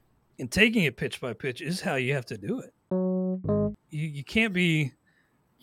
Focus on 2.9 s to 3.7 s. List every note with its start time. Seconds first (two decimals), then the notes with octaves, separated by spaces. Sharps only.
2.91 F#3
3.44 G#1 G#3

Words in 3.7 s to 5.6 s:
You you can't be